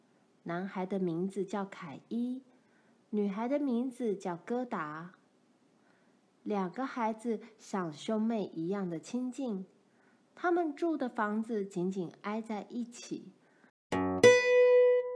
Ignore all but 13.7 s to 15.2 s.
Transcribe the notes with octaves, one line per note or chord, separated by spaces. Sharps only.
F#2
B4